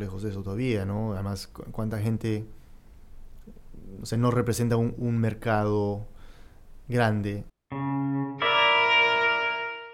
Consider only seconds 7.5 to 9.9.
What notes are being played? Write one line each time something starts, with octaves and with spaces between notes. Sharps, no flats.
C#3
E4 A#4 D5 E5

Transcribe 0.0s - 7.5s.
lejos de eso todavía, ¿no? Además, cu cuánta gente o sea, no representa un, un, mercado grande,